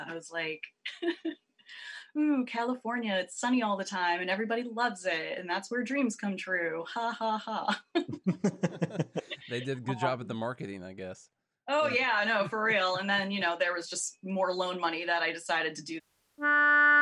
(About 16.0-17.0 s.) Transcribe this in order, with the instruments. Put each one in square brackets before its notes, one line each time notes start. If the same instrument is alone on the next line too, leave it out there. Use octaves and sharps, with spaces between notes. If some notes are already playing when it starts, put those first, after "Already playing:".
[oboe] D4